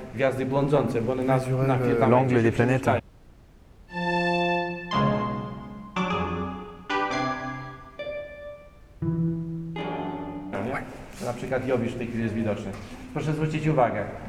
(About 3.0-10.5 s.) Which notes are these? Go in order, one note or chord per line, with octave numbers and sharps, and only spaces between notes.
F3 A5
B1 C#3 G#3 C6
F#3 D4 D6
F2 G#4
D4 G4 B4
C3 D6 G#6 C7
D5
E3
F#2 D4 G#4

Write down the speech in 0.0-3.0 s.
gwiazdy blądzące, bo one na, na L'angle des planètes.